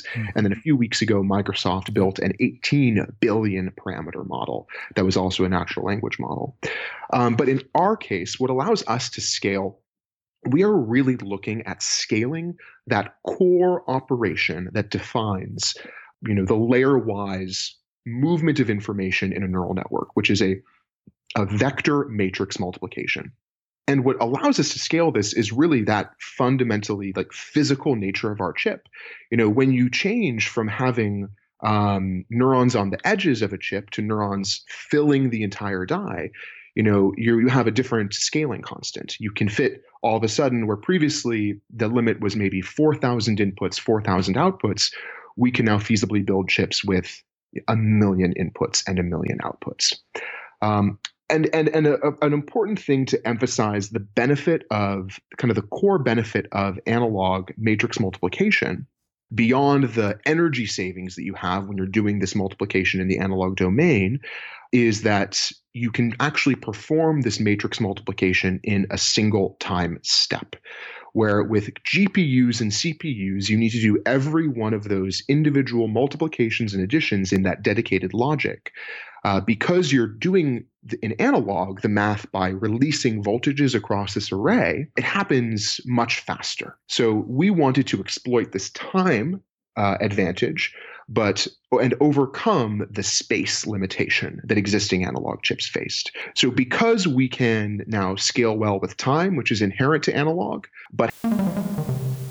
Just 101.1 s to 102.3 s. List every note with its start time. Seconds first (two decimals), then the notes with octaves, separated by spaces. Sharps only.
101.24 A#3
101.31 G#3
101.39 G3
101.47 F3
101.57 G#3
101.78 D#3
101.89 C3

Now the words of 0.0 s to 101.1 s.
mm-hmm. And then a few weeks ago, Microsoft built an 18 billion parameter model that was also a natural language model. Um, but in our case, what allows us to scale we are really looking at scaling that core operation that defines you know the layer wise movement of information in a neural network, which is a, a vector matrix multiplication. And what allows us to scale this is really that fundamentally like physical nature of our chip. You know, when you change from having um, neurons on the edges of a chip to neurons filling the entire die, you know, you you have a different scaling constant. You can fit all of a sudden where previously the limit was maybe 4,000 inputs, 4,000 outputs we can now feasibly build chips with a million inputs and a million outputs. Um, and and and a, a, an important thing to emphasize the benefit of kind of the core benefit of analog matrix multiplication beyond the energy savings that you have when you're doing this multiplication in the analog domain is that you can actually perform this matrix multiplication in a single time step where with GPUs and CPUs, you need to do every one of those individual multiplications and additions in that dedicated logic. Uh, because you're doing in analog the math by releasing voltages across this array, it happens much faster. So we wanted to exploit this time uh, advantage, but and overcome the space limitation that existing analog chips faced. So because we can now scale well with time, which is inherent to analog, but